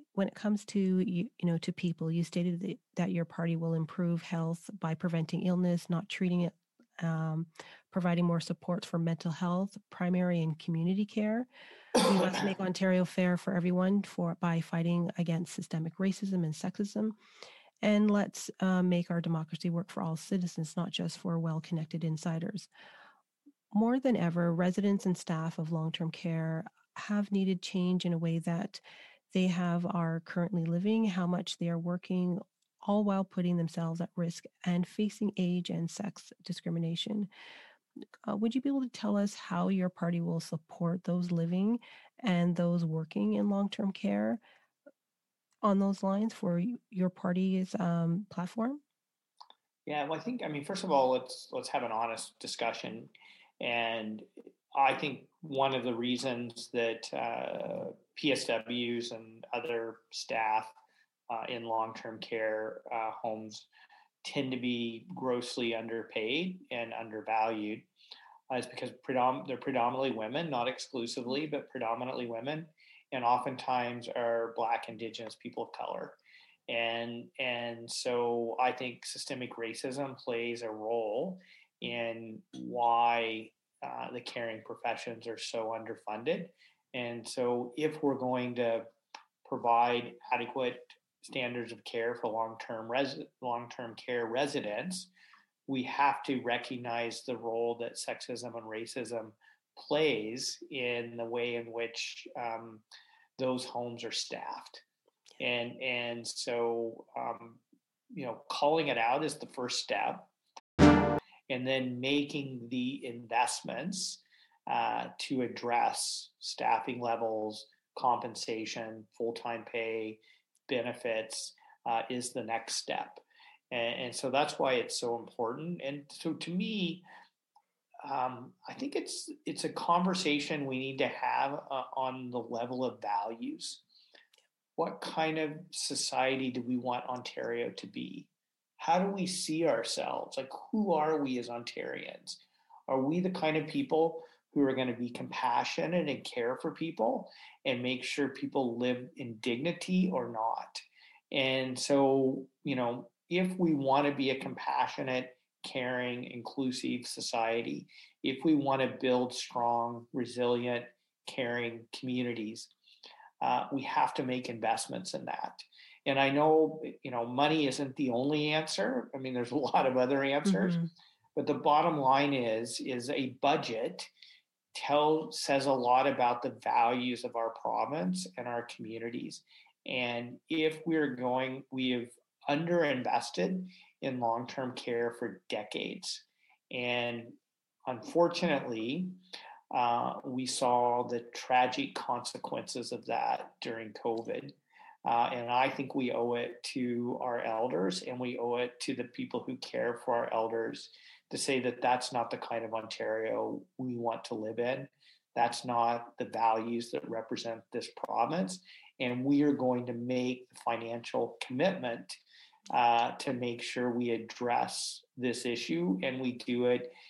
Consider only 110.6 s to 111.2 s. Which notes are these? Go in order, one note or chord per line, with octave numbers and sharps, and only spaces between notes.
E2 D3 G3 A#3 D4